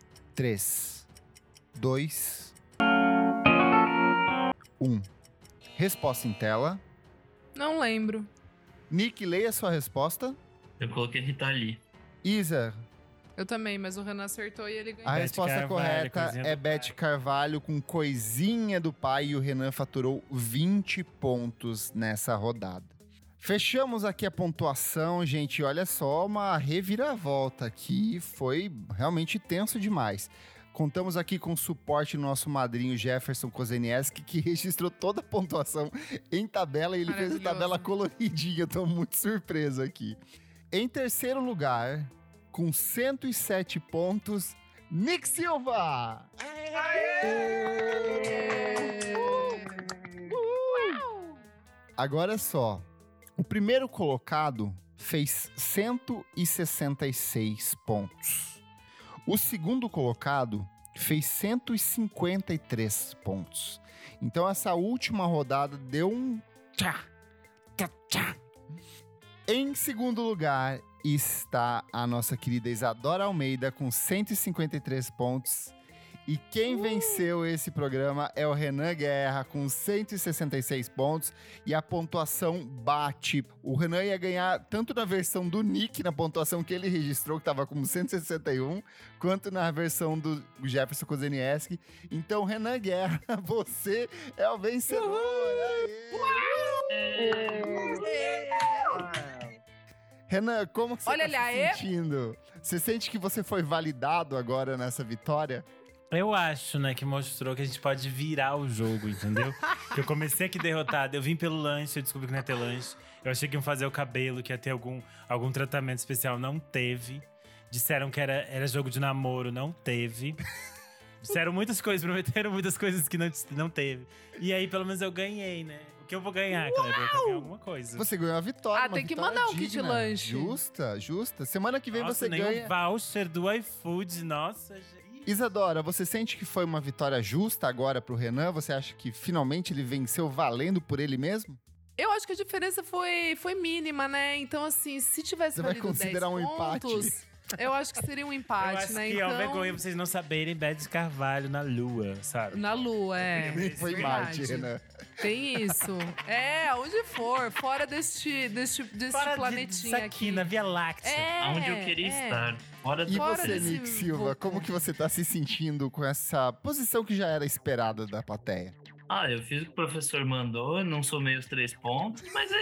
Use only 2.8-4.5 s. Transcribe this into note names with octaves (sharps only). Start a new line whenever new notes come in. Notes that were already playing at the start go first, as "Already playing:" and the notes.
Already playing: F#3 A3 C#4 F5
F3 A#3 C#4 D#5
F#4
A4
A#4
F#3 C4